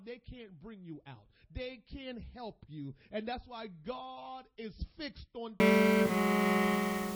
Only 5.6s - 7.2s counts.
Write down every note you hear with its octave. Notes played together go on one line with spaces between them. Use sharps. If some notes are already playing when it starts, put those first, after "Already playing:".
Already playing: G3 A3
F#3 G#3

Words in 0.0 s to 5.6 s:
they can't bring you out. They can't help you. And that's why God is fixed on